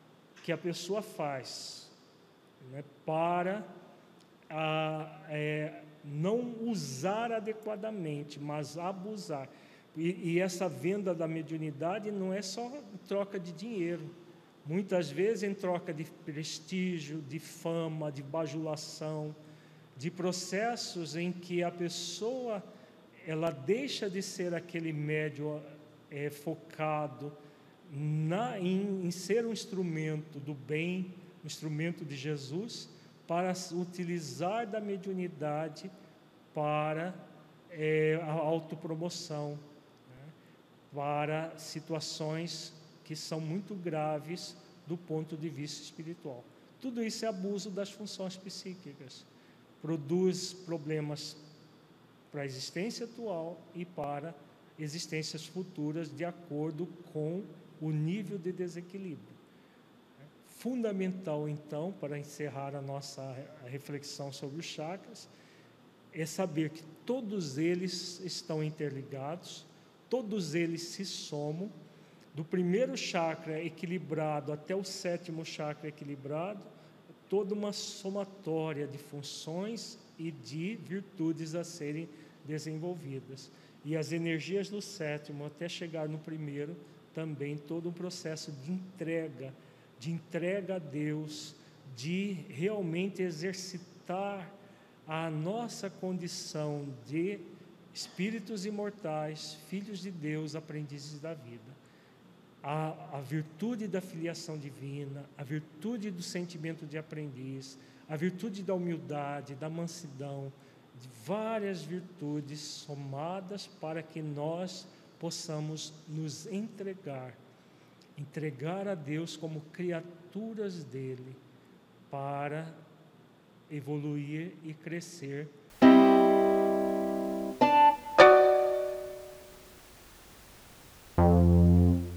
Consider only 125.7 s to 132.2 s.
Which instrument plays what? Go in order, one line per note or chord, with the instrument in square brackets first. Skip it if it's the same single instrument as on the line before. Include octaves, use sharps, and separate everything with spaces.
[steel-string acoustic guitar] G3 C4 E4 G4 D#5
D4 D5 A5
[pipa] F#4 D5 D#5
[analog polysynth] F2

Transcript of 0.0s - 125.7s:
que a pessoa faz né, para a, é, não usar adequadamente, mas abusar. E, e, essa venda da mediunidade não é só troca de dinheiro. Muitas vezes em troca de prestígio, de fama, de bajulação, de processos em que a pessoa ela deixa de ser aquele médio é, focado na, em, em ser um instrumento do bem, um instrumento de Jesus, para utilizar da mediunidade para é, a autopromoção, né? para situações que são muito graves do ponto de vista espiritual. Tudo isso é abuso das funções psíquicas, produz problemas para a existência atual e para existências futuras, de acordo com o nível de desequilíbrio. Fundamental, então, para encerrar a nossa reflexão sobre os chakras, é saber que todos eles estão interligados, todos eles se somam, do primeiro chakra equilibrado até o sétimo chakra equilibrado, toda uma somatória de funções e de virtudes a serem desenvolvidas. E as energias do sétimo até chegar no primeiro também todo um processo de entrega, de entrega a Deus, de realmente exercitar a nossa condição de espíritos imortais, filhos de Deus, aprendizes da vida. A, a, virtude da filiação divina, a virtude do sentimento de aprendiz, a virtude da humildade, da mansidão, de várias virtudes somadas para que nós possamos nos entregar, entregar a Deus como criaturas dele, para evoluir e crescer